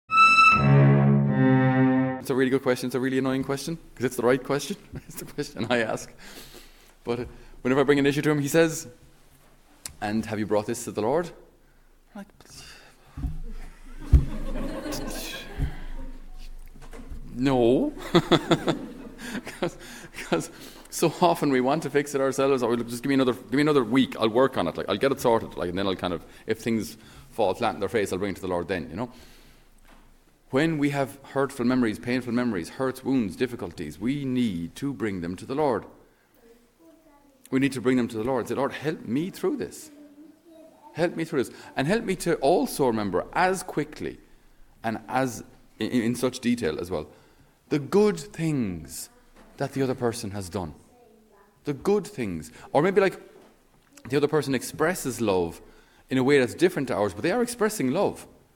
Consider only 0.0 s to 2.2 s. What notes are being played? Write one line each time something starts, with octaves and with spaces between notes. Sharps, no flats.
E6
C#2
C3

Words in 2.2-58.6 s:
It's a really good question. It's a really annoying question because it's the right question. it's the question I ask. But uh, whenever I bring an issue to him, he says, "And have you brought this to the Lord?" I'm like, No. because so often we want to fix it ourselves, or just give me another, give me another week. I'll work on it. Like I'll get it sorted. Like and then I'll kind of, if things fall flat in their face, I'll bring it to the Lord. Then you know. When we have hurtful memories, painful memories, hurts, wounds, difficulties, we need to bring them to the Lord. We need to bring them to the Lord. And say, Lord, help me through this. Help me through this. And help me to also remember as quickly and as in, in such detail as well the good things that the other person has done. The good things. Or maybe like the other person expresses love in a way that's different to ours, but they are expressing love.